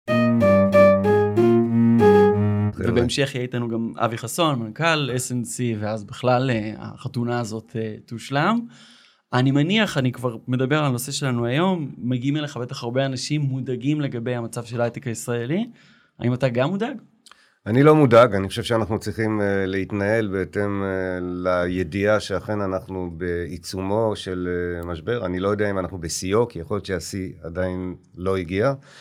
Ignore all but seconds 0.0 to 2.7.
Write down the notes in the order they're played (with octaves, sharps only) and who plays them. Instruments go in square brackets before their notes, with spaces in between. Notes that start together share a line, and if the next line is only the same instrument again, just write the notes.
[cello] A#2 [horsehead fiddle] D#5
[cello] G2 [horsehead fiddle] D5
[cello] G2 [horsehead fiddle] D5
[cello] G#2 [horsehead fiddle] G#4
[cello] A#2 [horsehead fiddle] F4
[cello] A#2
[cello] G2 [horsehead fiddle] G#4
[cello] G#2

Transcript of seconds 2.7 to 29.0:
חבר'ה. ובהמשך יהיה איתנו גם אבי חסון, מנכ"ל SNC, ואז בכלל אה, החתונה הזאת אה, תושלם. אני מניח, אני כבר מדבר על הנושא שלנו היום, מגיעים אליך בטח הרבה אנשים מודאגים לגבי המצב של ההייטק הישראלי. האם אתה גם מודאג? אני לא מודאג, אני חושב שאנחנו צריכים uh, להתנהל בהתאם uh, לידיעה שאכן אנחנו בעיצומו של uh, משבר. אני לא יודע אם אנחנו בשיאו, כי יכול להיות שהשיא עדיין לא הגיע,